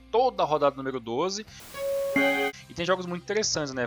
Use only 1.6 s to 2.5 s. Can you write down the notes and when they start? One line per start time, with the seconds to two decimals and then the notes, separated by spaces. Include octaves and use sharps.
1.74 C#5
2.16 C#4 G#4 F#5 G5 C7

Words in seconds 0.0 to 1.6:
toda a rodada número 12